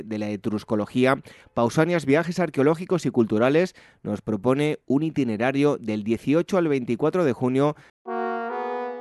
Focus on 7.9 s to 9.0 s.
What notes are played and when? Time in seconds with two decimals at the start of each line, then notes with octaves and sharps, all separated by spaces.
8.07 A#3 F#4
8.50 B3 G#4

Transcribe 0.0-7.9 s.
de la etruscología, Pausanias Viajes Arqueológicos y Culturales nos propone un itinerario del 18 al 24 de junio